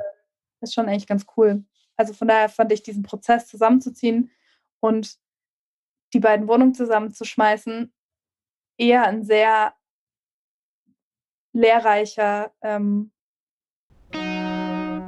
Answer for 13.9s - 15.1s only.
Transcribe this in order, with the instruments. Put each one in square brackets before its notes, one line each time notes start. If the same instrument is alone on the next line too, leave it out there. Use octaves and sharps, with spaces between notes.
[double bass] F#3 [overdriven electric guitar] D#4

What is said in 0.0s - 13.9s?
äh, ist schon eigentlich ganz cool. Also von daher fand ich diesen Prozess zusammenzuziehen und die beiden Wohnungen zusammenzuschmeißen eher ein sehr lehrreicher ähm,